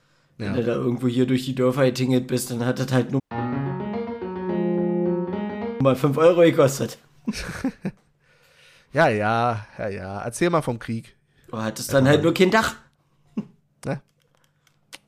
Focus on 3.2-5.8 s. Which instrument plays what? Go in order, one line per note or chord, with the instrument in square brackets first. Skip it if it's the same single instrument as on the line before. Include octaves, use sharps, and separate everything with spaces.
[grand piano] A#2
B2
C#3
F#3
G#3
A#3
A#3
F#3
F#3
[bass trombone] F3 [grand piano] G#3
[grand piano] G#3
F#3
F#3
G#3
G#3
A#3